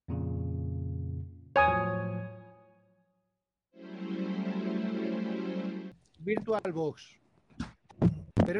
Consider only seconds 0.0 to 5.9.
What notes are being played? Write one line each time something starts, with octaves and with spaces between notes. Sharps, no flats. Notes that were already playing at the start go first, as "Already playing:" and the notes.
F2 A#2 C#3
E2 B4 C#5 G#5 D#6
A2 F3 F#3
F#3 G3 A3 C#4 E4 C5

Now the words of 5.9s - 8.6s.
VirtualBox. Pero